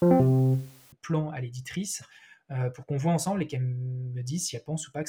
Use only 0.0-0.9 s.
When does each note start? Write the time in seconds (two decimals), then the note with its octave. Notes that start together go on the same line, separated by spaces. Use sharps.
0.02 F3
0.11 C4
0.20 C3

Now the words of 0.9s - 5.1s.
plan à l'éditrice euh, pour qu'on voit ensemble et qu'elle me dise si elle pense ou pas que